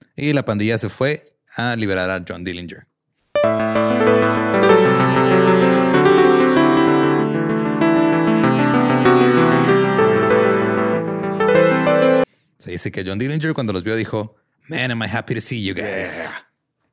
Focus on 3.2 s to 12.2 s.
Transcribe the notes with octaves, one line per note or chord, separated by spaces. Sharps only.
D5
A2 E5
A2
A2 D5
B3
A4
A2 B4
A2
A2
G3
G4
F#3 A4
C3
C3
C3
F#3
F#3
C4
F#3
D3 F#4
D3 G4
F#4
C4
C4
D3 E4
C4
E4
D3
D3
A3
E3
A3
D4
E3 E4
D4
E3
A3
C3
D4
B3
C3
C3 F#4
B3
E3
C3
G3 G4
G3
A2 A4
A2
A4
A2 B4
G3
A2
A2
E3
G3
G3
G3 A4
B4
E3 C5
C4
C4 D5
C4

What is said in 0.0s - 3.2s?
y la pandilla se fue a liberar a John Dillinger.